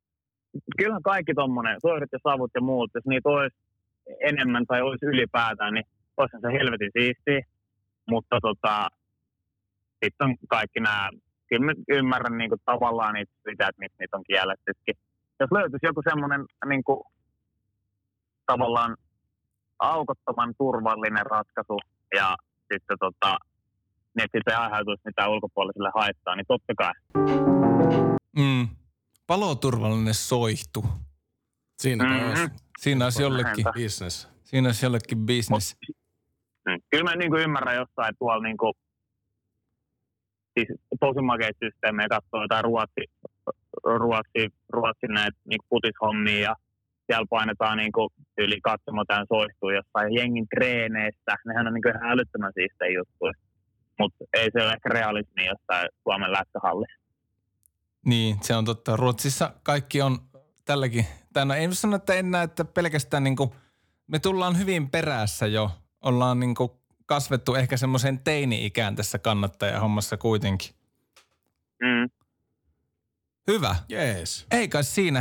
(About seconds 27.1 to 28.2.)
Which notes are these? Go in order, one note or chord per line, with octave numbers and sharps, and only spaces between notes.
D3 G4
C#4
C#3 F#3
A#2
E3 B4
G4